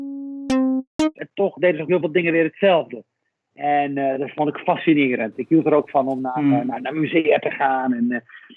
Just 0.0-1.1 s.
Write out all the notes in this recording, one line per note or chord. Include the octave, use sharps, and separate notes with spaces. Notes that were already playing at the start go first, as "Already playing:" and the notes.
Already playing: C#4
C4
D#4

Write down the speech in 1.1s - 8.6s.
En toch deden ze ook heel veel dingen weer hetzelfde. En uh, dat vond ik fascinerend. Ik hield er ook van om naar, Mm. naar, naar musea te gaan en